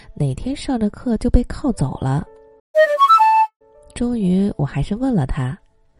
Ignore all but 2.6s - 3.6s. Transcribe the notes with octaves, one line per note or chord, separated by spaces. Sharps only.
D#5
D5
C#6
E6
A5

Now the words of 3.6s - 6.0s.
终于，我还是问了他。